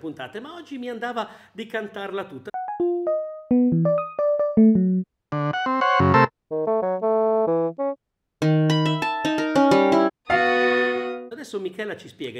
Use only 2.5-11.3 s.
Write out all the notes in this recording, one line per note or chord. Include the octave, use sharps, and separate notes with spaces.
F#5
G#5
F4
D#5
B3
E3
D5
D#6
D5
D5
A3
F#3
D3
F#5
C4
C5 C#5 F#5
F#2 C#3
C3 A3 A4 A#4 C5 E6
D#3
A3
F#3
A3
E3
C#4
D#3
B5
E5
A5
D#4
A#4
C#4
G3
E4
B3 F#4 F5 D#6 A6